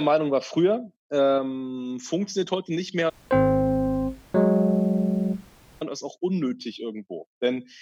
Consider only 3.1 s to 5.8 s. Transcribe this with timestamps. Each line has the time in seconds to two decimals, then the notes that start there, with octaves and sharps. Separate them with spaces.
3.31 G#1 C4 C5
4.34 F#3 G#3